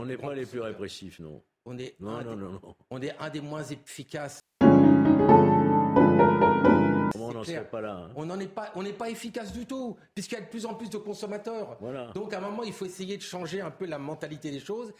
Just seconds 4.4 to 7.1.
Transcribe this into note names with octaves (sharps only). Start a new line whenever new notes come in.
G2 D3 F3 G#3 C#4
D#4
D#4
G#4
G2 D3 F3 G#3 A4
G2 D3 F3 G#3 B4
A#4
A#4
G2 D3 F3 G#3 B4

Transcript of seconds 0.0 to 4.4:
On n'est pas les plus répressifs, non. On est, non, un non, des, non, non. on est un des moins efficaces.